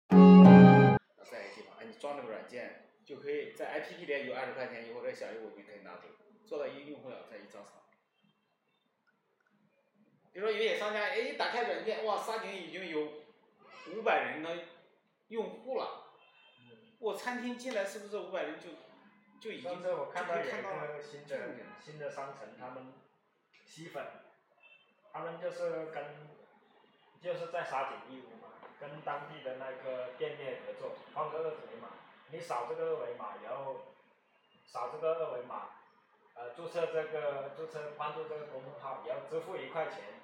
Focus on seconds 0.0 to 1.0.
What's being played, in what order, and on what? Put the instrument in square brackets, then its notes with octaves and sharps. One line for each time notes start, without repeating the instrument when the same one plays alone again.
[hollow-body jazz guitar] F#2 [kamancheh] G#4 C#5
[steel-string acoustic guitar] G2 C3 G#3 [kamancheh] G#4 G5